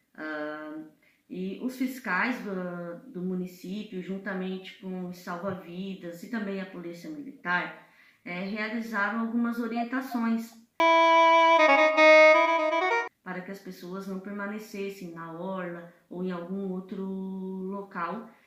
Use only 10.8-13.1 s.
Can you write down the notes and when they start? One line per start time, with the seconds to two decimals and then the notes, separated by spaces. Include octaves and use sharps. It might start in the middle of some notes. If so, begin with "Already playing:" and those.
Already playing: E4
11.59 D#4
11.68 C#4
11.77 D#4
11.97 D#4
12.34 E4
12.47 E4
12.58 D#4
12.72 E4
12.81 F#4
12.90 A#4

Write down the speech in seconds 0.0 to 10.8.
Uh, e os fiscais do, do, município, juntamente com os salva-vidas e também a Polícia Militar, é, realizaram algumas orientações